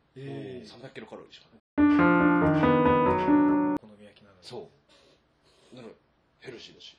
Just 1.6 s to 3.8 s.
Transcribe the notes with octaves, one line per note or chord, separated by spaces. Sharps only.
D4
F3
D4
D#3
B3
B3
F#3
D4
F#3